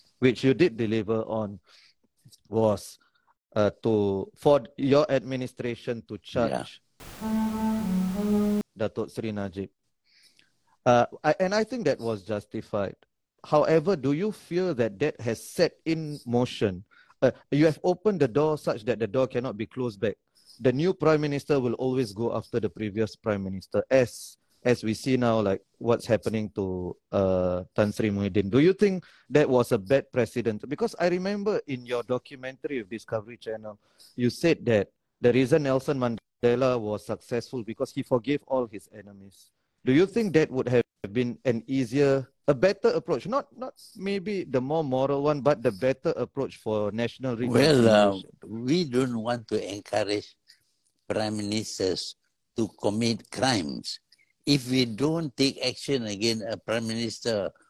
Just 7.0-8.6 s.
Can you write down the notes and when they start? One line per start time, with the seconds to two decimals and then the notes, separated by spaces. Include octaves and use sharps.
7.20 A3
7.51 A3
7.82 F#3
8.14 G#3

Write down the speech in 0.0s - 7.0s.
which you did deliver on was uh, to for your administration to charge